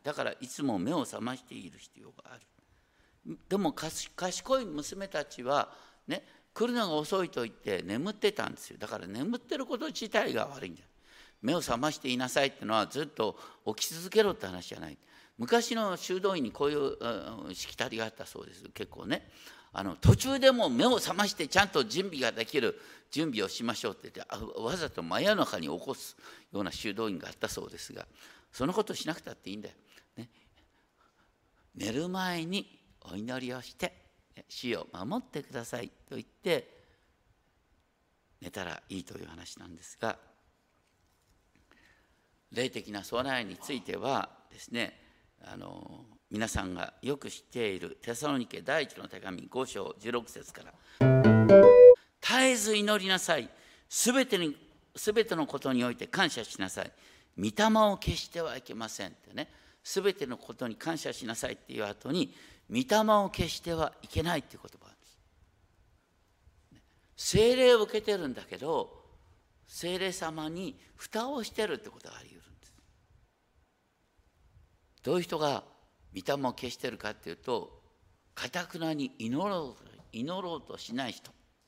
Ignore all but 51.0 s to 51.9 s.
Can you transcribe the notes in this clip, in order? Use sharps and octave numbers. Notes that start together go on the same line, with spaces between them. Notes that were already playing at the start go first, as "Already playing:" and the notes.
C3
A2
G3
B4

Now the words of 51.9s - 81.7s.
絶えず祈りなさい。すべてにすべてのことにおいて感謝しなさい。御霊を消してはいけませんってね。すべてのことに感謝しなさいっていう後に御霊を消してはいけないっていう言葉なんです。精霊を受けてるんだけど精霊様に蓋をしてるってことがあり得るどういう人が御霊を消してるかっていうとかたくなに祈ろう祈ろうとしない人。